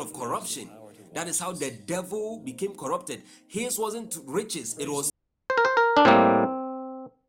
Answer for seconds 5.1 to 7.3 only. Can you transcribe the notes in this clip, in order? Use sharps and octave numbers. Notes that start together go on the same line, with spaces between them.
C5
A#4
C5
A#4
D4
A2 G3 A#3 C4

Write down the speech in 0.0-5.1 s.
of corruption. That is how the devil became corrupted. His wasn't riches, it was